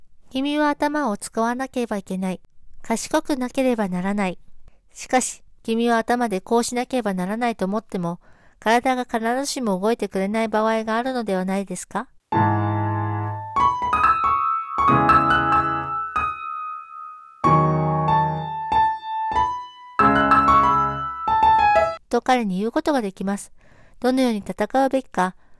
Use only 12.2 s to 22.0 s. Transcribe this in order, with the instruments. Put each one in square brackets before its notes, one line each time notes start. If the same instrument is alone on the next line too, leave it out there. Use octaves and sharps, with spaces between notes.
[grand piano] G#2 E3 G#3 A5
C#6
B5
B5
D#6
E6
C#6
C#6
E2 C#3 E3 G#3 D#6
E6
F#6
E6
D#6
E2 D#3 F#3 C#6
A5
A5
A5
B5
C#2 C#3 G#3 E6
F#6
E6
C#6
B5
A5
A5
G#5
E5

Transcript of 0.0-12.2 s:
君は頭を使わなければいけない。賢くなければならない。しかし、君は頭でこうしなければならないと思っても、体が必ずしも動いてくれない場合があるのではないですか？